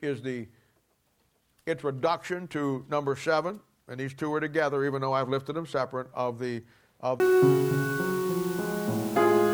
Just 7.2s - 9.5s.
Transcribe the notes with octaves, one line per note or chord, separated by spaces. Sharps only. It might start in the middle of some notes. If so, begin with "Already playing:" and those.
Already playing: F#4
C#3
C#3
F#3
F3
G#3
A2
G#3 F4 G#4